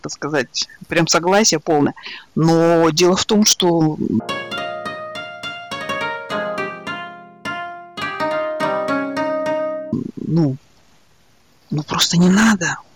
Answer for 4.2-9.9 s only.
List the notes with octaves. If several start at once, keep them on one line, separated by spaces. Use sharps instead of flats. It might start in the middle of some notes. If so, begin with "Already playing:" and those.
Already playing: A#2 F3 G#3
C#5
F5
D#5
D#5
F5
F5
C#5
D#5
C#5
A#4
C3 F3 G#3 G#4
G4
F4
F4
G4 G#4
D#4
F4
C3 G3 D#4
C#4
D#4
D#4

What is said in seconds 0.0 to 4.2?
это сказать, прям согласие полное. Но дело в том, что,